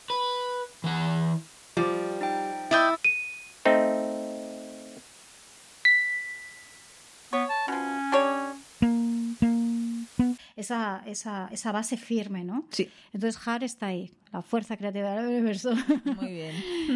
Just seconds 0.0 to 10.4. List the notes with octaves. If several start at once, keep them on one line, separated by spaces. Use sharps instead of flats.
B4
E3 F#5
F3 G3
D#4 G5
E4 D5 D#5 G5 E6 A6
D#7
A3 C4 D#4
B6
B3 C#5
A5
B2 F3 C#4
D4 G4 C#5
A#3
A#3
B3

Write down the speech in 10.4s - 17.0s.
esa, esa, esa base firme, ¿no? Sí. Entonces Har está ahí, la fuerza creativa del universo. Muy bien.